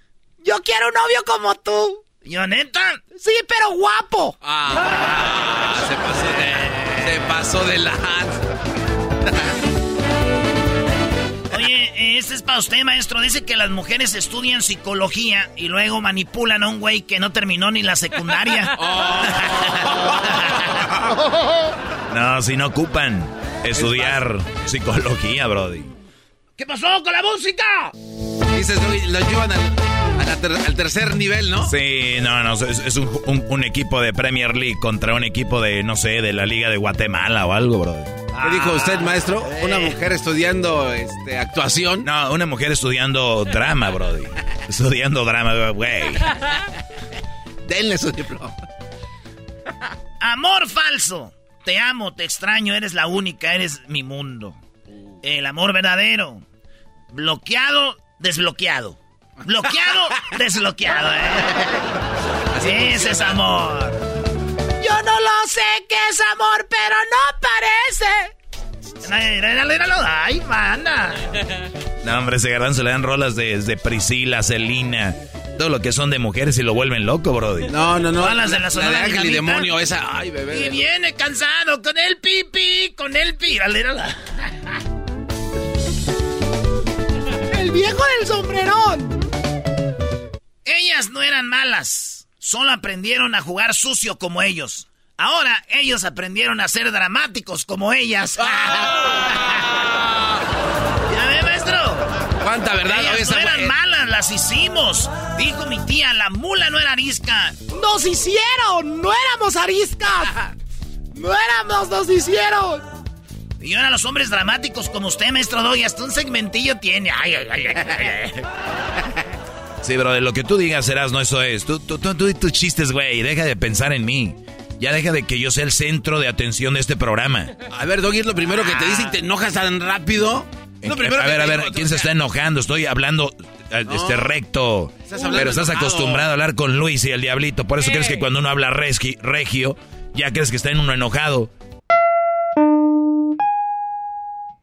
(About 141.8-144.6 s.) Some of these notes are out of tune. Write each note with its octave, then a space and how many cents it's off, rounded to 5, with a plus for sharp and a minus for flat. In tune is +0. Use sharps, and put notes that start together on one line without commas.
F5 -45
D4 +45
G#5 -15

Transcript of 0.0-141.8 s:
¡Yo quiero un novio como tú! ¿Yo, neta? Sí, pero guapo. Ah, se pasó de... Se pasó de la... Oye, este es para usted, maestro. Dice que las mujeres estudian psicología y luego manipulan a un güey que no terminó ni la secundaria. No, si no ocupan estudiar psicología, Brody. ¿Qué pasó con la música? Dices, lo llevan al, a la ter- al tercer nivel, ¿no? Sí, no, no, es, es un, un- un equipo de Premier League contra un equipo de, no sé, de la Liga de Guatemala o algo, Brody. ¿Qué dijo usted, maestro? Una mujer estudiando este, actuación. No, una mujer estudiando drama, Brody. Estudiando drama, güey. Denle su diploma. Amor falso. Te amo, te extraño, eres la única, eres mi mundo. El amor verdadero. Bloqueado, desbloqueado. Bloqueado, desbloqueado, ¿eh? Ese es amor. No lo sé qué es amor, pero no parece. Ay, manda. No, hombre, ese garbanzo le dan rolas de, de Priscila, Celina, todo lo que son de mujeres y lo vuelven loco, Brody. No, no, no. Todas las de la ángel y Dinamita. demonio, esa. Ay, bebé. Y viene cansado con el pipí, con el pi. El viejo del sombrerón. Ellas no eran malas, solo aprendieron a jugar sucio como ellos. Ahora ellos aprendieron a ser dramáticos como ellas. ¿Ya ve, maestro? ¿Cuánta verdad? Ellas no eran malas, las hicimos. Dijo mi tía, la mula no era arisca. ¡Nos hicieron! ¡No éramos ariscas! ¡No éramos, nos hicieron! Y ahora los hombres dramáticos como usted, maestro Doggy, hasta un segmentillo tiene. Ay, ay, ay, ay, ay. Sí, bro, de lo que tú digas, serás, no eso es. Tú, tú, tú, tú y tus chistes, güey, deja de pensar en mí. Ya deja de que yo sea el centro de atención de este programa. A ver, Doggy, es lo primero que te dice y te enojas tan rápido. Lo a primero ver, a ver, ¿quién se está enojando? Estoy hablando eh, este recto. Estás pero estás enojado. acostumbrado a hablar con Luis y el diablito. Por eso crees que cuando uno habla regio, ya crees que está en uno enojado.